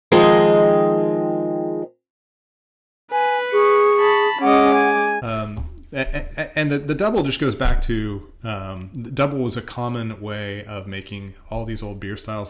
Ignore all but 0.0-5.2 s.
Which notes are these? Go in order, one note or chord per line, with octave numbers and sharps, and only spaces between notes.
D#3 F3 G#3 C4 G#4 D#5
B4 G#5
G#4 C#6
A5 B5
G#3 C#4 D#5 F#5 D6
G#5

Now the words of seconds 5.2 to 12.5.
Um, and the, the double just goes back to um, the double was a common way of making all these old beer styles.